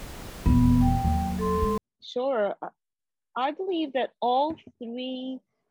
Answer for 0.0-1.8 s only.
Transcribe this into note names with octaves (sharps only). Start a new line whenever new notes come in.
D#1 E2 B3
G5
D#2 F#3
A4 C6
G#3